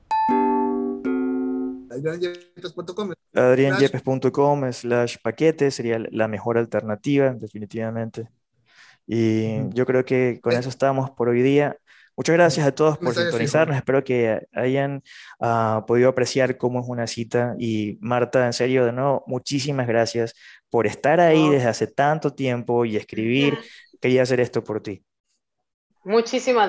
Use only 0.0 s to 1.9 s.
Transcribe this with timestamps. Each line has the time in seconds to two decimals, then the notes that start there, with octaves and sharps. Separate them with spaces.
0.11 A5
0.29 B3 D4 G4
1.05 C4 F#4 A4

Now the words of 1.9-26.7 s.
adrianyepes.com. adrianyepes.com slash paquete sería la mejor alternativa, definitivamente. Y yo creo que con eso estamos por hoy día. Muchas gracias a todos por sintonizarnos. Espero que hayan ah, podido apreciar cómo es una cita. Y Marta, en serio, de nuevo, muchísimas gracias por estar ahí desde hace tanto tiempo y escribir. Quería hacer esto por ti. Muchísimas